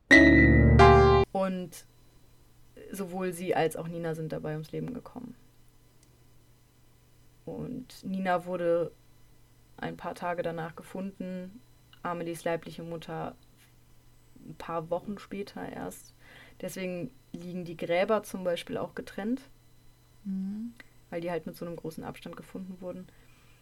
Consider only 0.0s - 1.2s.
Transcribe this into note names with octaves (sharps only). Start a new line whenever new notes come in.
D2 A#2 C#4 D#4 E4 A#6 B6
G4 F5 G#5 C6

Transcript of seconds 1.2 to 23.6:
Und sowohl sie als auch Nina sind dabei ums Leben gekommen. Und Nina wurde ein paar Tage danach gefunden. Amelies leibliche Mutter ein paar Wochen später erst. Deswegen liegen die Gräber zum Beispiel auch getrennt, mhm. weil die halt mit so einem großen Abstand gefunden wurden.